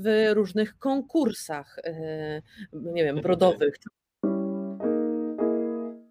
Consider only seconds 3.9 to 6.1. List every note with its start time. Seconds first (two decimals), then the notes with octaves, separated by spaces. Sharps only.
4.23 G3 C#4 E4
4.80 A#3 D#4 G#4 D#5
5.38 A#3 E4 G#4 D#5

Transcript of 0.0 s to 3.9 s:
w różnych konkursach, e, nie wiem, brodowych. Czy